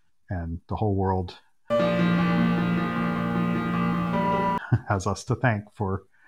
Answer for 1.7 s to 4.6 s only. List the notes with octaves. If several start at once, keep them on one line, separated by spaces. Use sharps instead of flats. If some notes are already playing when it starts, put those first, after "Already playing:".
Already playing: A#2 D5
F3
F3
A#2
A#2
F3
F3
A#2
A#2
F3
F3
A#2
A#2
G3
G3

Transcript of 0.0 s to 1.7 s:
And the whole world